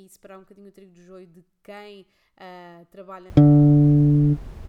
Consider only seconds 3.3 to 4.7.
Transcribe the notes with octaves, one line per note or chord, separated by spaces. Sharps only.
D3